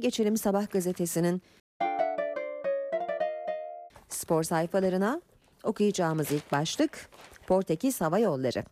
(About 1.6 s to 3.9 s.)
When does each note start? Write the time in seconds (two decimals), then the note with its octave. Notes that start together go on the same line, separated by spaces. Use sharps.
1.80 D4 F4 A4 F5 G5
1.99 E5 F#5
2.18 D5 E5
2.36 C5 D5
2.64 C#5 D#5
2.92 F4 A#4 E5
3.00 F5
3.08 D5 E5
3.20 D#5 F5
3.47 D#5 F5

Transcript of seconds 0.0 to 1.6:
Geçelim Sabah gazetesinin